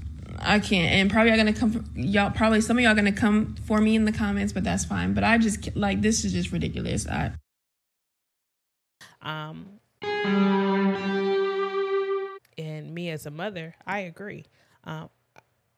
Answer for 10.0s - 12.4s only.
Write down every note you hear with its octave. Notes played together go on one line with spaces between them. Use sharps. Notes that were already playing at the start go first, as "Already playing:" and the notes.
G#4
G3
G4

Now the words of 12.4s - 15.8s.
and me as a mother, I agree. Um,